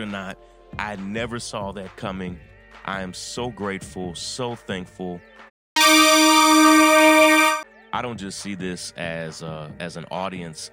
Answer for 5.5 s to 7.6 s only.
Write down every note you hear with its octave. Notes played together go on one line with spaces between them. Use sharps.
D#4 D6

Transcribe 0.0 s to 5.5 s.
or not. I never saw that coming. I am so grateful, so thankful.